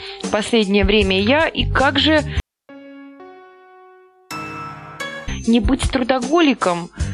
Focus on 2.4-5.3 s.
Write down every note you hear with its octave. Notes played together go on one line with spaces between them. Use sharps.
C#4 C#5
F#4
C#2 G#2 D#3 E6
D#2 C#5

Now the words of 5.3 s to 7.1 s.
не быть трудоголиком?